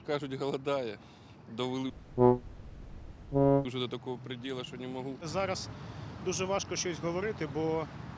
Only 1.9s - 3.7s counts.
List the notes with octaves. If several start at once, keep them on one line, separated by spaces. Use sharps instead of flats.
B2
C#3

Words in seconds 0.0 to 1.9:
кажуть, голодає. Довели